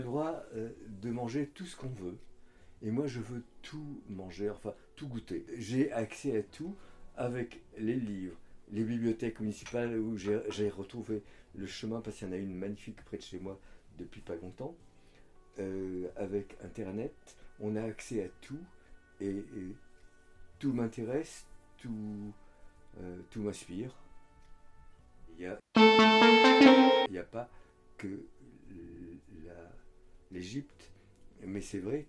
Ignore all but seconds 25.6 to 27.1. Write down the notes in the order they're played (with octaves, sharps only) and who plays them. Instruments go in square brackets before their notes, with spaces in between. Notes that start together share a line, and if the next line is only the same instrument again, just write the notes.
[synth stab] A3 [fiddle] A4
[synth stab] A3
A#3
C4
C#4
[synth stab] C4 [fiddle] A#4